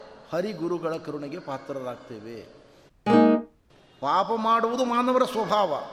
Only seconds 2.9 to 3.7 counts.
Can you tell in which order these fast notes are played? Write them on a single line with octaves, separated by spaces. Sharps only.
G#3 A#3 D#4